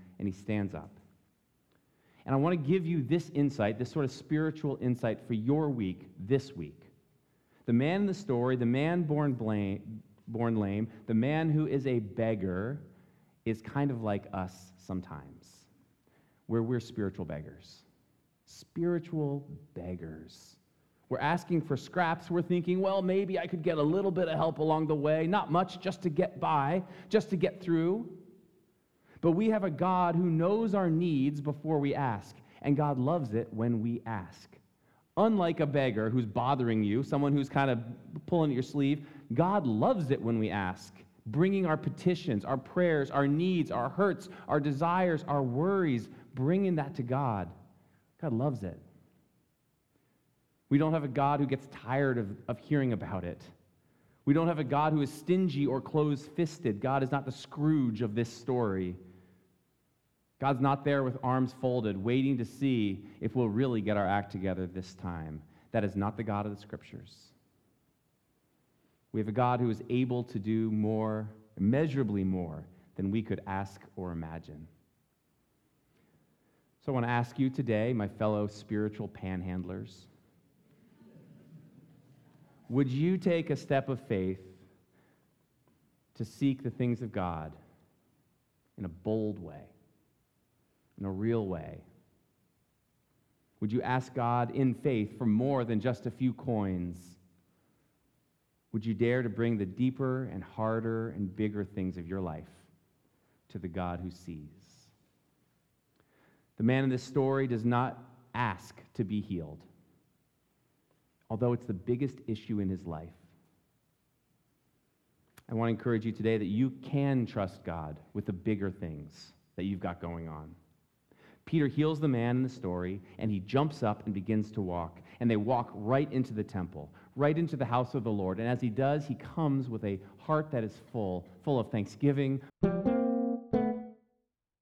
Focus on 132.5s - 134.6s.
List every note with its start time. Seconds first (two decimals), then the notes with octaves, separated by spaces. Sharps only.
132.63 F3 G3
132.86 A#3 C4
133.53 A3 B3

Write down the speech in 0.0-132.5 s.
and he stands up. And I want to give you this insight, this sort of spiritual insight for your week this week. The man in the story, the man born blame, born lame, the man who is a beggar is kind of like us sometimes, where we're spiritual beggars. Spiritual beggars. We're asking for scraps. We're thinking, well, maybe I could get a little bit of help along the way, not much, just to get by, just to get through. But we have a God who knows our needs before we ask, and God loves it when we ask. Unlike a beggar who's bothering you, someone who's kind of pulling at your sleeve, God loves it when we ask, bringing our petitions, our prayers, our needs, our hurts, our desires, our worries, bringing that to God. God loves it. We don't have a God who gets tired of, of hearing about it. We don't have a God who is stingy or close fisted. God is not the Scrooge of this story. God's not there with arms folded, waiting to see if we'll really get our act together this time. That is not the God of the Scriptures. We have a God who is able to do more, immeasurably more, than we could ask or imagine. So I want to ask you today, my fellow spiritual panhandlers, would you take a step of faith to seek the things of God in a bold way? in a real way? Would you ask God in faith for more than just a few coins? Would you dare to bring the deeper and harder and bigger things of your life to the God who sees? The man in this story does not ask to be healed, although it's the biggest issue in his life. I want to encourage you today that you can trust God with the bigger things that you've got going on. Peter heals the man in the story, and he jumps up and begins to walk. And they walk right into the temple, right into the house of the Lord. And as he does, he comes with a heart that is full, full of thanksgiving,